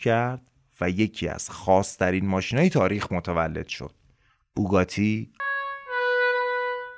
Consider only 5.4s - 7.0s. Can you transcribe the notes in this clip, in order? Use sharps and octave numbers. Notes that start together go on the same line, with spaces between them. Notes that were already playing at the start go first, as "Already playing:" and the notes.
Already playing: C#5
B4
B4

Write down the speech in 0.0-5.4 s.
کرد و یکی از خاصترین ماشینای تاریخ متولد شد. بوگاتی